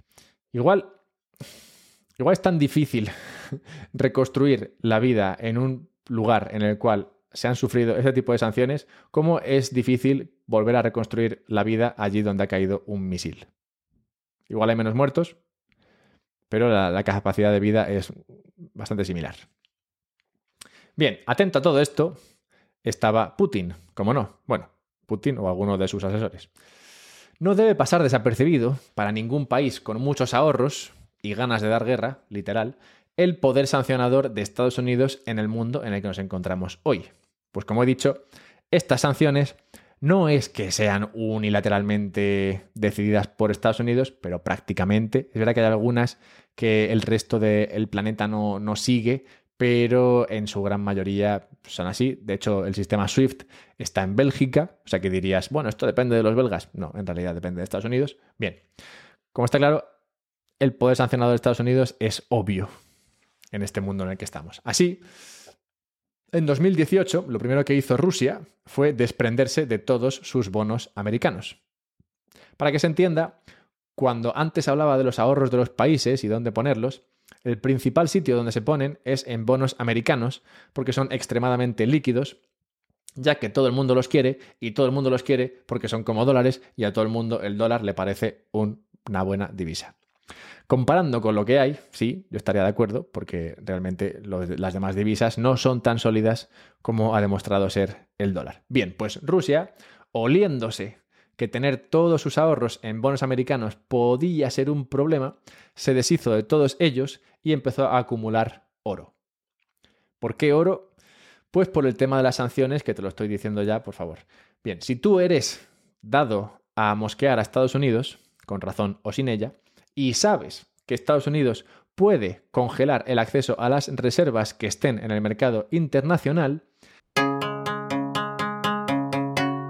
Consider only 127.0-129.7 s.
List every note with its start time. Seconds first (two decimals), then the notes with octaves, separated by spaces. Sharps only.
127.16 C#3 G#4
127.41 G#3
127.66 G#3
127.90 C#3
128.15 G#3
128.39 G#3
128.64 G#3
128.88 C#3
129.13 C#3
129.37 C#3 F#4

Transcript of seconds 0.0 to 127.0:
igual, igual es tan difícil reconstruir la vida en un lugar en el cual se han sufrido ese tipo de sanciones como es difícil volver a reconstruir la vida allí donde ha caído un misil. Igual hay menos muertos, pero la, capacidad de vida es bastante similar. Bien, atento a todo esto, estaba Putin, como no, bueno, Putin o alguno de sus asesores. No debe pasar desapercibido para ningún país con muchos ahorros y ganas de dar guerra, literal, el poder sancionador de Estados Unidos en el mundo en el que nos encontramos hoy. Pues como he dicho, estas sanciones no es que sean unilateralmente decididas por Estados Unidos, pero prácticamente. Es verdad que hay algunas que el resto del planeta no, no sigue, pero en su gran mayoría son así. De hecho, el sistema SWIFT está en Bélgica, o sea que dirías, bueno, esto depende de los belgas. No, en realidad depende de Estados Unidos. Bien, como está claro, el poder sancionado de Estados Unidos es obvio en este mundo en el que estamos. Así, en 2018, lo primero que hizo Rusia fue desprenderse de todos sus bonos americanos. Para que se entienda, cuando antes hablaba de los ahorros de los países y dónde ponerlos, el principal sitio donde se ponen es en bonos americanos, porque son extremadamente líquidos, ya que todo el mundo los quiere y todo el mundo los quiere porque son como dólares y a todo el mundo el dólar le parece una buena divisa. Comparando con lo que hay, sí, yo estaría de acuerdo, porque realmente las demás divisas no son tan sólidas como ha demostrado ser el dólar. Bien, pues Rusia, oliéndose que tener todos sus ahorros en bonos americanos podía ser un problema, se deshizo de todos ellos y empezó a acumular oro. ¿Por qué oro? Pues por el tema de las sanciones, que te lo estoy diciendo ya, por favor. Bien, si tú eres dado a mosquear a Estados Unidos, con razón o sin ella, y sabes que Estados Unidos puede congelar el acceso a las reservas que estén en el mercado internacional,